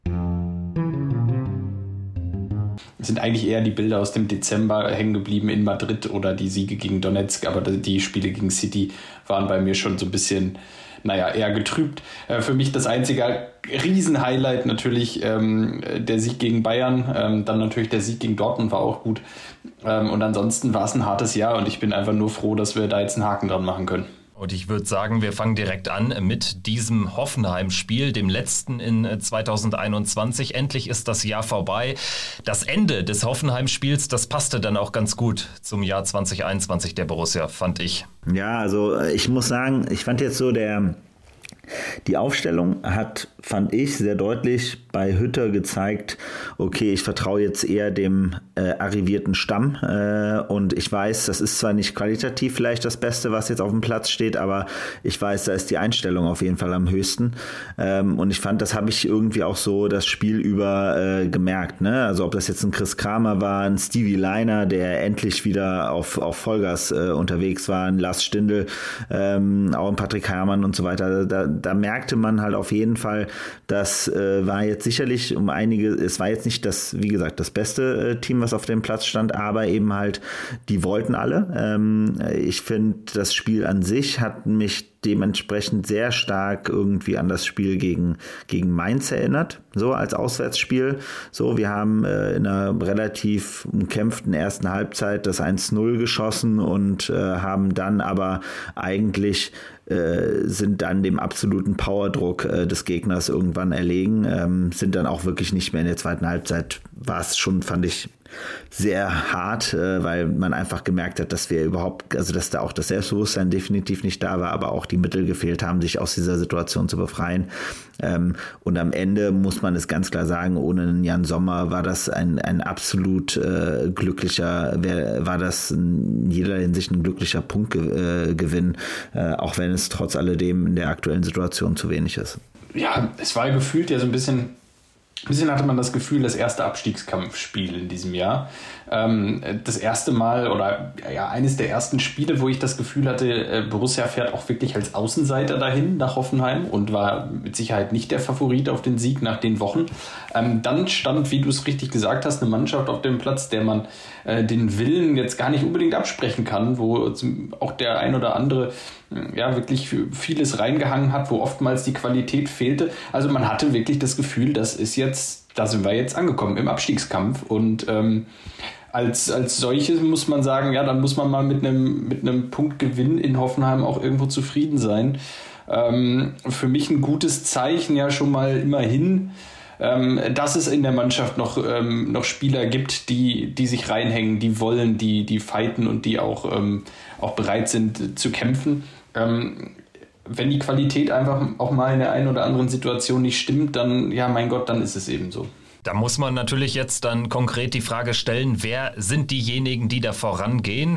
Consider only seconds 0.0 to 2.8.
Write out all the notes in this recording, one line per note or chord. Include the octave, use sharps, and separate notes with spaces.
F2
E3
C#3
A#2
C3
G2
F2
G2
G#2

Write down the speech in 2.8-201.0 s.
sind eigentlich eher die Bilder aus dem Dezember hängen geblieben in Madrid oder die Siege gegen Donetsk, aber die Spiele gegen City waren bei mir schon so ein bisschen, naja, eher getrübt. Äh, für mich das einzige Riesenhighlight natürlich ähm, der Sieg gegen Bayern, ähm, dann natürlich der Sieg gegen Dortmund war auch gut. Ähm, und ansonsten war es ein hartes Jahr und ich bin einfach nur froh, dass wir da jetzt einen Haken dran machen können. Und ich würde sagen, wir fangen direkt an mit diesem Hoffenheim-Spiel, dem letzten in 2021. Äh, Endlich ist das Jahr vorbei. Das Ende des Hoffenheim-Spiels, das passte dann auch ganz gut zum Jahr 2021 der Borussia, fand ich. Ja, also äh, ich muss sagen, ich fand jetzt so der die Aufstellung hat, fand ich, sehr deutlich bei Hütter gezeigt, okay, ich vertraue jetzt eher dem äh, arrivierten Stamm äh, und ich weiß, das ist zwar nicht qualitativ vielleicht das Beste, was jetzt auf dem Platz steht, aber ich weiß, da ist die Einstellung auf jeden Fall am höchsten ähm, und ich fand, das habe ich irgendwie auch so das Spiel über äh, gemerkt, ne? also ob das jetzt ein Chris Kramer war, ein Stevie Leiner, der endlich wieder auf, auf Vollgas äh, unterwegs war, ein Lars Stindl, ähm, auch ein Patrick Herrmann und so weiter, da, da merkte man halt auf jeden Fall, das äh, war jetzt sicherlich um einige, es war jetzt nicht das, wie gesagt, das beste äh, Team, was auf dem Platz stand, aber eben halt, die wollten alle. Ähm, ich finde, das Spiel an sich hat mich dementsprechend sehr stark irgendwie an das Spiel gegen, gegen Mainz erinnert, so als Auswärtsspiel. So, wir haben äh, in einer relativ umkämpften ersten Halbzeit das 1-0 geschossen und äh, haben dann aber eigentlich äh, sind dann dem absoluten Powerdruck äh, des Gegners irgendwann erlegen, ähm, sind dann auch wirklich nicht mehr in der zweiten Halbzeit, war es schon, fand ich, sehr hart, äh, weil man einfach gemerkt hat, dass wir überhaupt, also dass da auch das Selbstbewusstsein definitiv nicht da war, aber auch die Mittel gefehlt haben, sich aus dieser Situation zu befreien. Ähm, und am Ende muss man es ganz klar sagen, ohne Jan Sommer war das ein, ein absolut äh, glücklicher, war das in jeder Hinsicht ein glücklicher Punktgewinn, äh, auch wenn es trotz alledem in der aktuellen Situation zu wenig ist. Ja, es war gefühlt ja so ein bisschen bisschen hatte man das Gefühl, das erste Abstiegskampfspiel in diesem Jahr. Ähm, das erste Mal oder ja, eines der ersten Spiele, wo ich das Gefühl hatte, äh, Borussia fährt auch wirklich als Außenseiter dahin nach Hoffenheim und war mit Sicherheit nicht der Favorit auf den Sieg nach den Wochen. Ähm, dann stand, wie du es richtig gesagt hast, eine Mannschaft auf dem Platz, der man äh, den Willen jetzt gar nicht unbedingt absprechen kann, wo auch der ein oder andere ja, wirklich vieles reingehangen hat, wo oftmals die Qualität fehlte. Also man hatte wirklich das Gefühl, das ist jetzt, da sind wir jetzt angekommen im Abstiegskampf und ähm, als, als solches muss man sagen, ja, dann muss man mal mit einem, mit einem Punktgewinn in Hoffenheim auch irgendwo zufrieden sein. Ähm, für mich ein gutes Zeichen ja schon mal immerhin, ähm, dass es in der Mannschaft noch, ähm, noch Spieler gibt, die, die sich reinhängen, die wollen, die, die fighten und die auch, ähm, auch bereit sind zu kämpfen ähm, wenn die Qualität einfach auch mal in der einen oder anderen Situation nicht stimmt, dann, ja, mein Gott, dann ist es eben so. Da muss man natürlich jetzt dann konkret die Frage stellen, wer sind diejenigen, die da vorangehen?